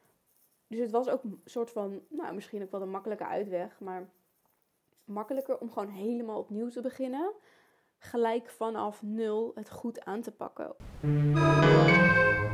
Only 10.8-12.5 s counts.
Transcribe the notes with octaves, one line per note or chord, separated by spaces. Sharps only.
D3
F#2 E4 D#6
C#3 E3 G#3 A#3
F#3 C5 C#7
G#2
G#2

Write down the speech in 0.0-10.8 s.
Dus het was ook een soort van, nou misschien ook wel een makkelijke uitweg, maar makkelijker om gewoon helemaal opnieuw te beginnen. Gelijk vanaf nul het goed aan te pakken.